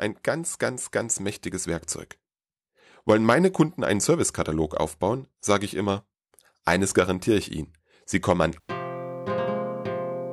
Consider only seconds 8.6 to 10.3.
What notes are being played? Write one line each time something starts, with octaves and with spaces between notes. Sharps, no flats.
C3 F3 G4
C3 F3 G#3
A#3
G#3
C3 F3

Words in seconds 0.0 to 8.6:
ein ganz, ganz, ganz mächtiges Werkzeug. Wollen meine Kunden einen Servicekatalog aufbauen, sage ich immer, eines garantiere ich ihnen. Sie kommen an